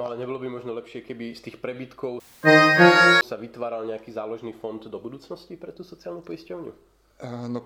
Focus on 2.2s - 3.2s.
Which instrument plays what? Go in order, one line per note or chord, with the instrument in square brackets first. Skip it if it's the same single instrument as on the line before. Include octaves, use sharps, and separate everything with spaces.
[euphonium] D#3 [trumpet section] C5 D#5
[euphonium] F3 [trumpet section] A#4 C#5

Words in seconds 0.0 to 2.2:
ale nebolo by možno lepšie, keby z tých prebytkov